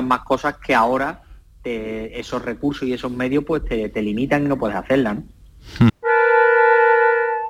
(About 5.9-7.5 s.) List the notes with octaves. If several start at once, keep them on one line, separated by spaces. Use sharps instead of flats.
A#4 B4 A5